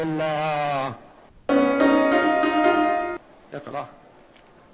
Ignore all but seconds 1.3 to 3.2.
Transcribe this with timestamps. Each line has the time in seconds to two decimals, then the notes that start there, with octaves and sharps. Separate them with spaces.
1.49 B3 C#4
1.80 C#4 D#4
2.12 D#4 F4
2.43 D#4 F4
2.64 D#4 F4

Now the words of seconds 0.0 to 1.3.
الله.